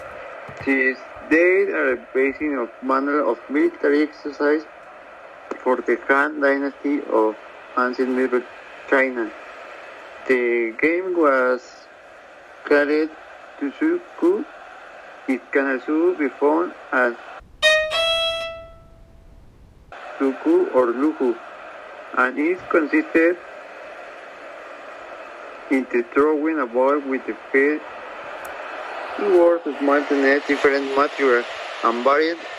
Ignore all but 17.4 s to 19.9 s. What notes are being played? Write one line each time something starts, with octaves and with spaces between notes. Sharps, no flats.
D#5
E5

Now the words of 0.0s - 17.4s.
These dates are a basis of manner of military exercise for the Han Dynasty of ancient Middle China. The game was carried called Tusuku. It can also be found as